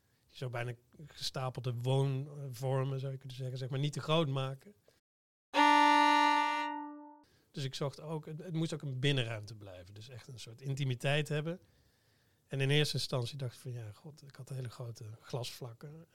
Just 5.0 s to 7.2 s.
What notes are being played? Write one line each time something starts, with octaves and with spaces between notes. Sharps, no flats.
D4 A#5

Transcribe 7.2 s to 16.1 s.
Dus ik zocht ook, het, moest ook een binnenruimte blijven. Dus echt een soort intimiteit hebben. En in eerste instantie dacht ik van ja, god, ik had hele grote glasvlakken.